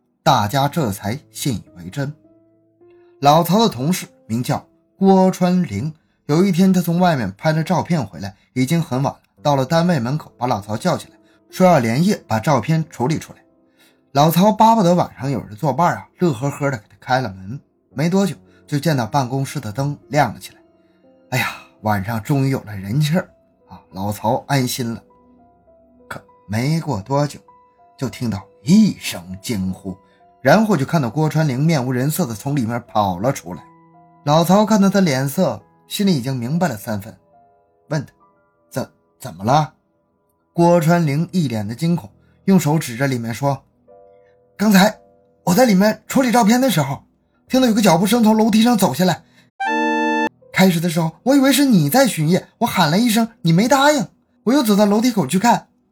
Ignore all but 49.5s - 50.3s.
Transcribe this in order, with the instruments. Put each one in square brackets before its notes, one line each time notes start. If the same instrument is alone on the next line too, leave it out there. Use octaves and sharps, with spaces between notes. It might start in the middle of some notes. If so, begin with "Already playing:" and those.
[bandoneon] G5
[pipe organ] A#3 D#4 A#4 D5 [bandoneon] A5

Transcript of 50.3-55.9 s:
开始的时候，我以为是你在巡夜，我喊了一声，你没答应。我又走到楼梯口去看，